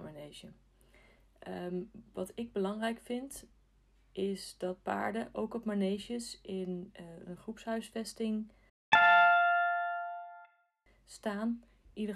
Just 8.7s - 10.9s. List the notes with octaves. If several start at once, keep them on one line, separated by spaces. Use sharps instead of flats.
F5 A5